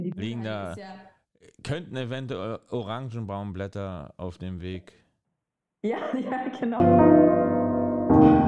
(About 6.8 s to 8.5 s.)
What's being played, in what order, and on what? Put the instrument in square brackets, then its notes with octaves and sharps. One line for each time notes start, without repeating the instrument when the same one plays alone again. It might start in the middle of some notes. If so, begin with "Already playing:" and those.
Already playing: [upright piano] G1 G2 F3 F4
D#4
F1 D#2 D#3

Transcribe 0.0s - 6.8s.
Die Liegen da, ja könnten eventuell Orangenbaumblätter auf dem Weg ja, ja, genau.